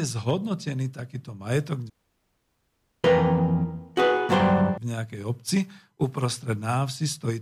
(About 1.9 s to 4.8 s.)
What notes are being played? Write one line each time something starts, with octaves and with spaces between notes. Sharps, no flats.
F2 E3 A#3 A#4 B4 G5
F#4 G#4 B4
D2 G2 F#3 G3 C5 G5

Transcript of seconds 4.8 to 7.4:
v nejakej obci, uprostred návsi, stojí